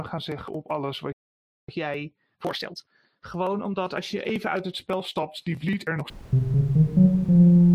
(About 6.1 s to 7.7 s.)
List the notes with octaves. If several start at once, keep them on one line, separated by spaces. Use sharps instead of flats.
C3
C#3
D#3
F#3
F3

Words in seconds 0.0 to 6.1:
gaan zeggen op alles wat jij voorstelt. Gewoon omdat als je even uit het spel stapt, die bleed er nog